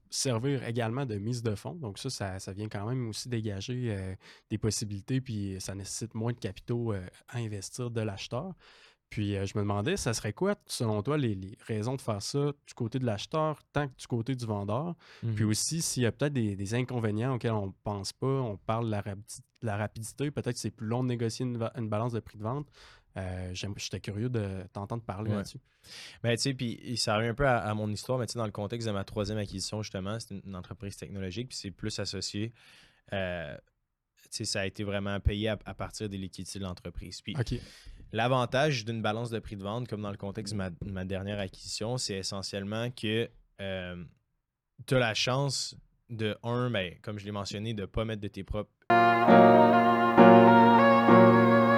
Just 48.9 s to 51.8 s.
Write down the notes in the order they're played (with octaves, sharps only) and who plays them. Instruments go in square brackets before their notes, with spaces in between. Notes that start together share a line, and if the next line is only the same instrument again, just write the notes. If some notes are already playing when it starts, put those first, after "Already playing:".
Already playing: [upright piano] A#2 F#3 A#3 [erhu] F4
[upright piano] A#2 F#3 A#3 [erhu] D#4
[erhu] F4
[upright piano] A#2 F#3 A#3 [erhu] F4
[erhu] A#4
C#5
[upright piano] A#2 F#3 A#3 [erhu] C#5